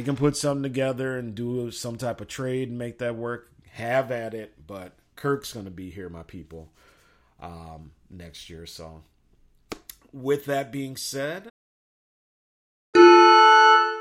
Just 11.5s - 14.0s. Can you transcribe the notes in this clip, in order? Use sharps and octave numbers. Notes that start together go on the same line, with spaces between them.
F4 A4 F#6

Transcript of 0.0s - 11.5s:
can put something together and do some type of trade and make that work, have at it. But Kirk's going to be here, my people, um, next year. So, with that being said,